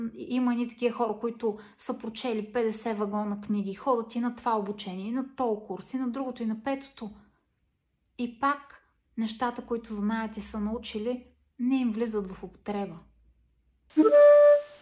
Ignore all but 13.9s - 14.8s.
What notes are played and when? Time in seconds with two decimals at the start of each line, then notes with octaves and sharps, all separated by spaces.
13.97 D#4
14.04 A4
14.10 D5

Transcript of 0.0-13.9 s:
има и такива хора, които са прочели 50 вагона книги, ходят и на това обучение, и на този курс, и на другото, и на петото. И пак нещата, които знаят и са научили, не им влизат в употреба